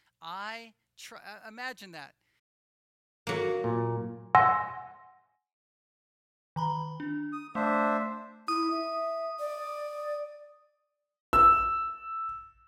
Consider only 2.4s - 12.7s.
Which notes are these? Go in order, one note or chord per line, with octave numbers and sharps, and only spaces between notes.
F#3 A#3
A#2
F#5 G#5 C6 E6 A#6
D#3 A#5 B5
D4
D#6
A3 D4 C5 E5
E4 D#6
E5
D5
E6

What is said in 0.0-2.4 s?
I try, uh, imagine that.